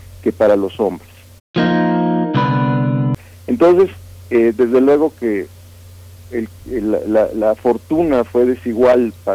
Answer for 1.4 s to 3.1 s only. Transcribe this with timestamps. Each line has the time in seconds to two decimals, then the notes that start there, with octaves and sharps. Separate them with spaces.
1.56 F3 A#3 D#4
2.34 C2 D3 B3 B4 D5